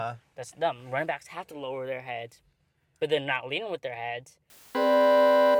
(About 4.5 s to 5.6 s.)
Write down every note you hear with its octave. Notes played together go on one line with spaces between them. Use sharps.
C4 G#4 B4 D5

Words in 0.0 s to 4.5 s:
like that's dumb. Running backs have to lower their heads, but they're not leading with their heads.